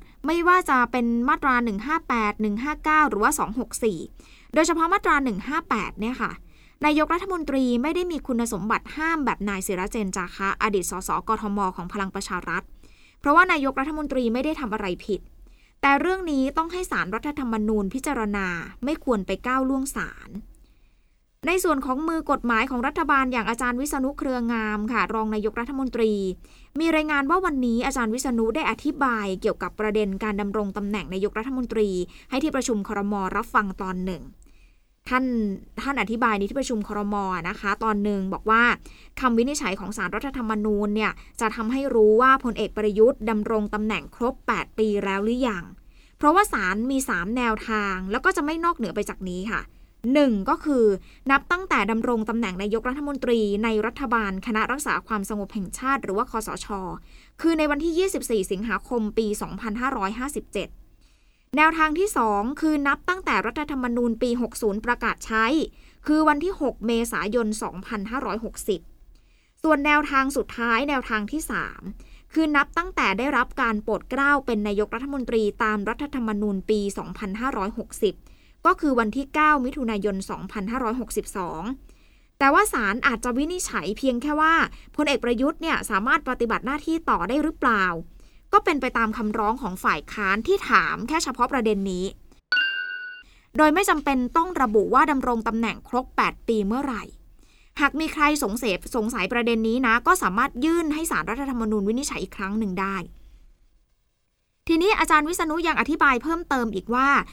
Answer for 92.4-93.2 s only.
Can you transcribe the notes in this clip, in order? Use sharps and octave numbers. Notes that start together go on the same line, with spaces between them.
F#6 G6 F7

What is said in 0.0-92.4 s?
ไม่ว่าจะเป็นมาตรา158 159 หรือว่า 264 โดยเฉพาะมาตรา 158 เนี่ยค่ะ นายกรัฐมนตรีไม่ได้มีคุณสมบัติห้ามแบบนายศิระเจนจาคะ อดีตสสกทม ของพลังประชารัฐเพราะว่านายกรัฐมนตรีไม่ได้ทำอะไรผิดแต่เรื่องนี้ต้องให้สารรัฐธรรมนูญพิจารณาไม่ควรไปก้าวล่วงศาลในส่วนของมือกฎหมายของรัฐบาลอย่างอาจารย์วิษณุเครืองามค่ะ รองนายกรัฐมนตรีมีรายงานว่าวันนี้อาจารย์วิษณุได้อธิบายเกี่ยวกับประเด็นการดำรงตำแหน่งนายกรัฐมนตรีให้ที่ประชุมครมรับฟังตอนหนึ่งท่านท่านอธิบายในที่ประชุมครมนะคะ ตอนหนึ่งบอกว่าคำวินิจฉัยของสารรัฐธรรมนูญเนี่ย จะทำให้รู้ว่าพลเอกประยุทธ์ดำรงตำแหน่งครบ 8 ปีแล้วหรือยัง เพราะว่าสารมี 3 แนวทางแล้วก็จะไม่นอกเหนือไปจากนี้ค่ะ 1. ก็คือนับตั้งแต่ดำรงตำแหน่งนายกรัฐมนตรีในรัฐบาลคณะรักษาความสงบแห่งชาติ หรือว่าคอสชคือในวันที่ 24 สิงหาคมปี 2557 แนวทางที่ 2 คือนับตั้งแต่รัฐธรรมนูญปี 60 ประกาศใช้ คือวันที่ 6 เมษายน 2560 ส่วนแนวทางสุดท้ายแนวทางที่ 3 คือนับตั้งแต่ได้รับการโปรดเกล้าเป็นนายกรัฐมนตรีตามรัฐธรรมนูญปี 2560 ก็คือวันที่ 9 มิถุนายน 2562 แต่ว่าศาลอาจจะวินิจฉัยเพียงแค่ว่า พลเอกประยุทธ์เนี่ยสามารถปฏิบัติหน้าที่ต่อได้หรือเปล่าก็เป็นไปตามคำร้องของฝ่ายค้านที่ถามแค่เฉพาะประเด็นนี้